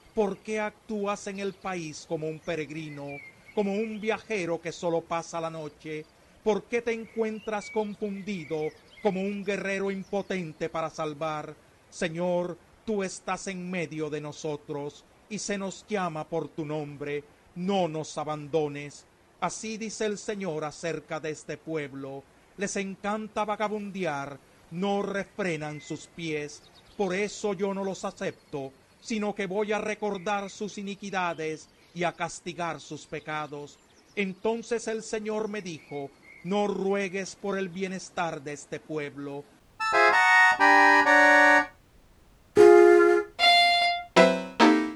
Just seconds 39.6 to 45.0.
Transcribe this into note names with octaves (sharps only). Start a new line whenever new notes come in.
A5 E6
F4 G#4 C5 E5 F5 G#5
D#5 F#5 A5 A#5 C#6
D4 G4 G5 G#5 A#5 B5
D4 C#5 D5 F#5 A#5
F4 G#4
F5
F#3 C4 E4 B4 C5 E5
A#3 C4 D#4 E4 G4 A4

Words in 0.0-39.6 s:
¿Por qué actúas en el país como un peregrino, como un viajero que solo pasa la noche? ¿Por qué te encuentras confundido como un guerrero impotente para salvar? Señor, tú estás en medio de nosotros y se nos llama por tu nombre, no nos abandones. Así dice el Señor acerca de este pueblo. Les encanta vagabundear, no refrenan sus pies, por eso yo no los acepto sino que voy a recordar sus iniquidades y a castigar sus pecados. Entonces el Señor me dijo, no ruegues por el bienestar de este pueblo,